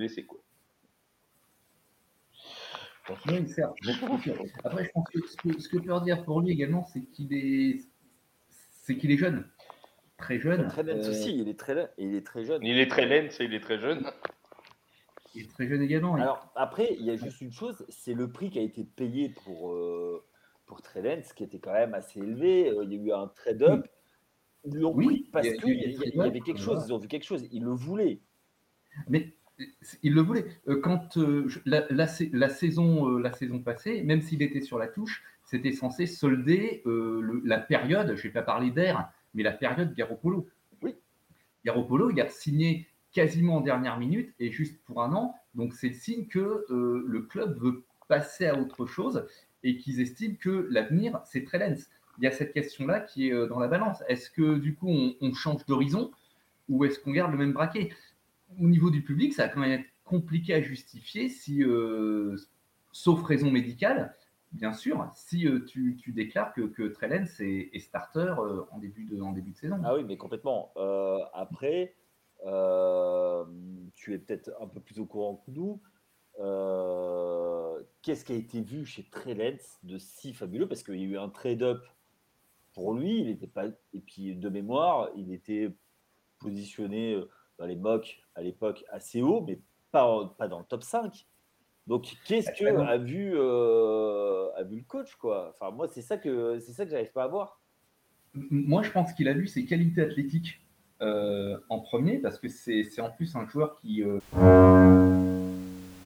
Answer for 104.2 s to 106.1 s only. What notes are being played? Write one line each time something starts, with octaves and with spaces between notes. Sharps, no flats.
F#2